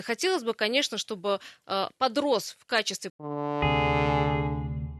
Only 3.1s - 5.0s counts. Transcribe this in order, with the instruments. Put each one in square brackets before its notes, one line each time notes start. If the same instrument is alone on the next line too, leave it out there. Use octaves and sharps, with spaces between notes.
[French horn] D3
[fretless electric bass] D2 C3 [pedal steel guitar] G#4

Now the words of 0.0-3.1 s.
Хотелось бы, конечно, чтобы э, подрос в качестве,